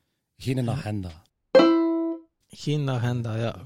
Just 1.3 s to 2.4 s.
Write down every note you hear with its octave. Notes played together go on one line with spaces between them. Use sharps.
E4 C5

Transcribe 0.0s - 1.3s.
geen een agenda.